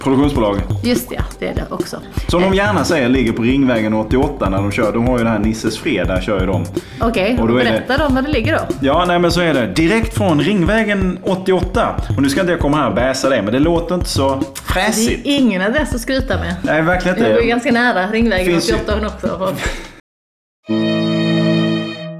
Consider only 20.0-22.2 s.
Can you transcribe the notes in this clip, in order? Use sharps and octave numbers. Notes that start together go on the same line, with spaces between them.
A2 E3 D#5